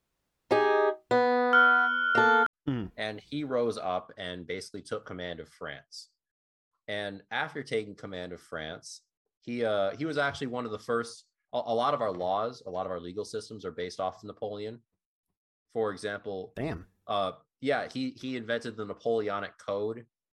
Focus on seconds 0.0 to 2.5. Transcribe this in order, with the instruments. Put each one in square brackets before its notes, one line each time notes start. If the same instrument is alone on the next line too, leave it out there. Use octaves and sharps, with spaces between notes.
[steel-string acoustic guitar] D#4 G4 G#4
B3
[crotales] F6 F#6
[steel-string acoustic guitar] A#3 A4